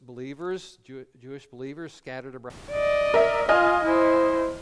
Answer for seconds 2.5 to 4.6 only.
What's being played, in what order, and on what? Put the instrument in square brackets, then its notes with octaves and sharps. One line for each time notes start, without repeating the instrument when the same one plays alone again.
[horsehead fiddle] D5 D#5
[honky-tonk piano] A#4 E5
[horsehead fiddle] F4 [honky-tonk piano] D#5 G#5 F6
[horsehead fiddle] E4 C5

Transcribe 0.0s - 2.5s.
believers, Jew- Jewish believers scattered